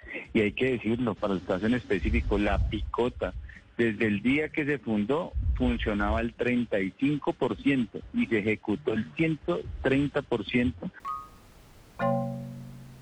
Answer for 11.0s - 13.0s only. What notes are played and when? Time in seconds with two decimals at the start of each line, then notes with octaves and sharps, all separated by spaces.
11.05 C#6 D#6
11.99 C3 F#3 A#3 C#5 G5 C6